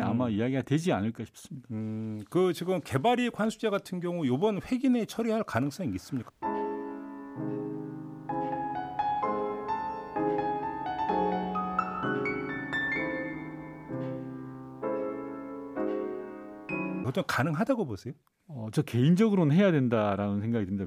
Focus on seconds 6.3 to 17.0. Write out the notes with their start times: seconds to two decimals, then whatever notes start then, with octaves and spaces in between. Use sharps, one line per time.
6.42 G#3 C#4 E4 A5
7.36 C3 D#3 G#3
8.29 C#3 E3 C4 E4 G#5
8.52 G#5
8.75 F#5
8.99 G#5
9.22 G#3 C4 D#4 A4 C5 C6
9.68 A5
10.16 C#3 E3 C4 D#4 G#4 G#5
10.38 G#5
10.63 A5
10.86 F#5
10.98 A5
11.09 F#3 A3 D#4 G#4 C5 G#5
11.32 F#5
11.55 D#6
11.79 E6
12.02 C3 D#3 G#3 C#4 F#4 F#6
12.25 C#7
12.49 A6
12.73 A6
12.92 C7
12.95 D#3 A3 C4 E4 C#7
13.89 C3 E3 C4
14.82 G#3 C#4 E4 A4 C5
15.75 G#3 D#4 F#4 C5
16.69 D#3 F#3 C#4 E4 D#7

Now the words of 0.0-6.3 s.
아마 이야기가 되지 않을까 싶습니다. 음, 그 지금 개발 이익 환수제 같은 경우 이번 회기 내에 처리할 가능성이 있습니까?